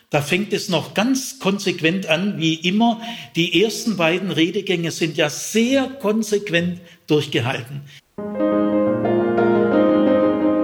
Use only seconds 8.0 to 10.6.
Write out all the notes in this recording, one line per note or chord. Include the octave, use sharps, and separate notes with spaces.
G#3
C5
D#4
G#3
D#4 C5
A#2
G#3 F4 A#4
A#2
G#3 F4 A#4
G#3
C4 D#4
G#3
C4 D#4
G#3
C4 D#4